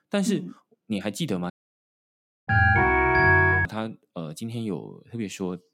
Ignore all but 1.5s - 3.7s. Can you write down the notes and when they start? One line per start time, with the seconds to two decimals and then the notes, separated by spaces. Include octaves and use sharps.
2.49 F2 A2 G#3 G5 F6 G#6
2.76 C2 C3 E4 F#4 A#4 C#7
3.15 B1 F#2 D3 G#6